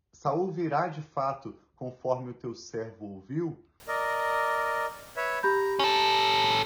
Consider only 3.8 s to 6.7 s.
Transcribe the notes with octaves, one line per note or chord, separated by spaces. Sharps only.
A#4 D5 D#5
B4 C#5 E5
G4 A#5 B5 G6
C#4 A4 A#5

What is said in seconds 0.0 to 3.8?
Saul virá de fato, conforme o teu servo ouviu?